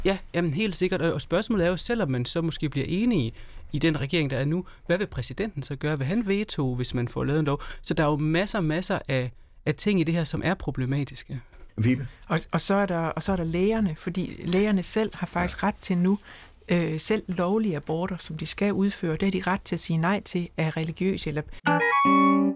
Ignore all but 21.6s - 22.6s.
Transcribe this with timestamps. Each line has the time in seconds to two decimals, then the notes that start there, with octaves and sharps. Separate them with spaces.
21.67 E3 D4 A5 F#6
21.80 A#4 G#5 B5
21.92 C#6
22.05 G3 C#4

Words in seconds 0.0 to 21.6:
Ja, jamen helt sikkert. Og spørgsmålet er jo, selvom man så måske bliver enige i den regering, der er nu, hvad vil præsidenten så gøre? Vil han veto, hvis man får lavet en lov? Så der er jo masser og masser af, af ting i det her, som er problematiske. Vibe? Og, og, så er der, og så er der lægerne, fordi lægerne selv har faktisk ja. ret til nu, øh, selv lovlige aborter, som de skal udføre, det har de ret til at sige nej til af religiøse eller